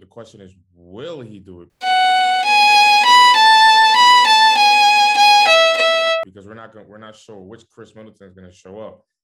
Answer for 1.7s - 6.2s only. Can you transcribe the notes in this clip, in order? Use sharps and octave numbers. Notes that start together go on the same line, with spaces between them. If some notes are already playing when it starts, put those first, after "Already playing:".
F#5
G#5
B5
A5
B5
A5
G#5
G#5
E5
E5